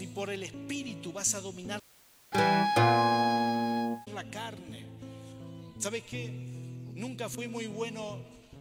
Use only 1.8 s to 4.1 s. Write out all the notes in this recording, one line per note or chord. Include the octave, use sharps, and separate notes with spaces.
E3 G3 G#5
A#2 B3 F4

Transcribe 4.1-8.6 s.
la carne. ¿Sabes qué? Nunca fui muy bueno